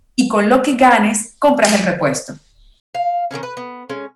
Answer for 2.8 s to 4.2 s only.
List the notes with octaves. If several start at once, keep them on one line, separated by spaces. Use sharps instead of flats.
F5
D#3 F#3 C4 C#4
B4
B3
G#3 C#4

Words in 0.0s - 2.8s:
y con lo que ganes compras el repuesto.